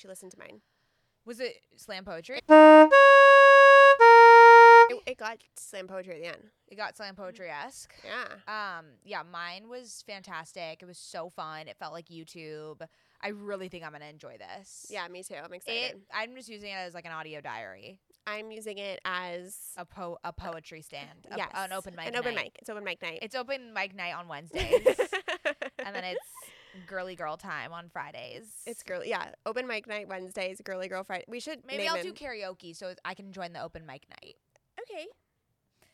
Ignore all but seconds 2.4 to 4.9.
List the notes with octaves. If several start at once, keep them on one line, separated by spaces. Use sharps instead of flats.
D#4
C#5
A#4